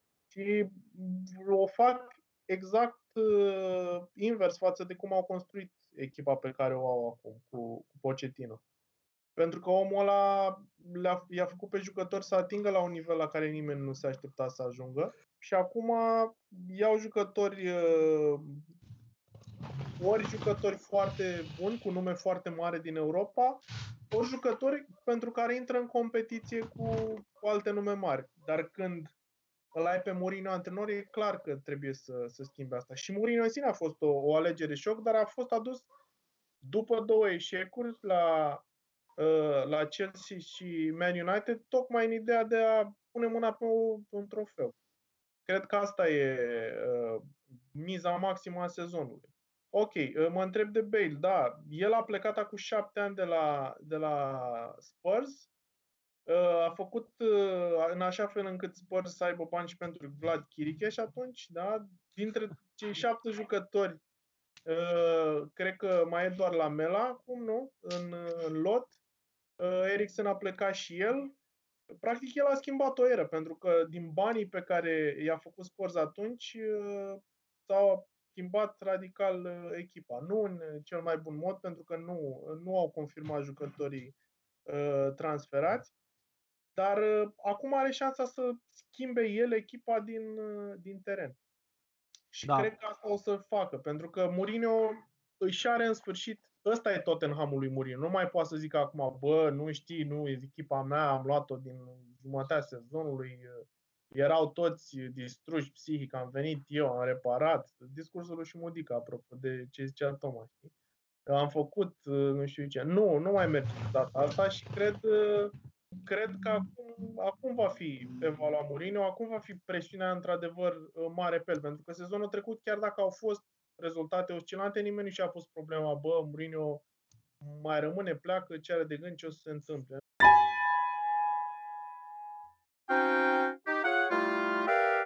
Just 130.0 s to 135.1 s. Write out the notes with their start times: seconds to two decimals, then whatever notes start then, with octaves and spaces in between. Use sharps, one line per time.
130.20 G#5 B5 A6
132.89 C4 C#4 D#4 F#4 F5 G5
133.67 D#4 G4
133.84 F4 G#4 C#5 F#5
134.10 G3 A3 E4 F4
134.67 G4 A#4 B4 D5 E5 F5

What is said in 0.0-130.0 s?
Și o fac exact uh, invers față de cum au construit echipa pe care o au acum, cu, cu Pochettino. Pentru că omul ăla le-a, i-a făcut pe jucători să atingă la un nivel la care nimeni nu se aștepta să ajungă. Și acum iau jucători uh, ori jucători foarte buni, cu nume foarte mare din Europa, ori jucători pentru care intră în competiție cu, cu alte nume mari. Dar când îl ai pe Mourinho antrenor, e clar că trebuie să, să schimbe asta. Și Mourinho în sine a fost o, o alegere șoc, dar a fost adus după două eșecuri la, uh, la Chelsea și Man United, tocmai în ideea de a pune mâna pe, o, pe un trofeu. Cred că asta e uh, miza maximă a sezonului. Ok, uh, mă întreb de Bale. Da, el a plecat acum șapte ani de la, de la Spurs. Uh, a făcut uh, în așa fel încât Spurs să aibă bani și pentru Vlad Chiricheș și atunci, da, dintre cei șapte jucători, uh, cred că mai e doar la Mela acum, nu? În, în lot. Uh, Eriksen a plecat și el. Practic el a schimbat o eră, pentru că din banii pe care i-a făcut Spurs atunci, uh, s-au schimbat radical echipa. Nu în cel mai bun mod, pentru că nu, nu au confirmat jucătorii uh, transferați, dar uh, acum are șansa să schimbe el echipa din, uh, din teren. Și da. cred că asta o să facă, pentru că Mourinho își are în sfârșit, ăsta e Tottenhamul lui Mourinho. Nu mai poate să zică acum, bă, nu știi, nu, e echipa mea, am luat-o din jumătatea sezonului, erau toți distruși psihic, am venit eu, am reparat. Discursul lui Modica, apropo de ce zicea Toma, știi? Am făcut, nu știu ce. Nu, nu mai merge data asta și cred, cred că acum, acum va fi evaluat Mourinho, acum va fi presiunea într-adevăr mare pe el, pentru că sezonul trecut, chiar dacă au fost rezultate oscilante, nimeni nu și-a pus problema, bă, Mourinho mai rămâne, pleacă, ce are de gând, ce o să se întâmple.